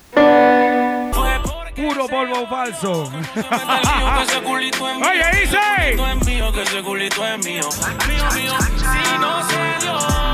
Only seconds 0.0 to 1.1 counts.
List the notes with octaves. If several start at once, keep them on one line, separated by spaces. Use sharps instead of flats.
B3 D4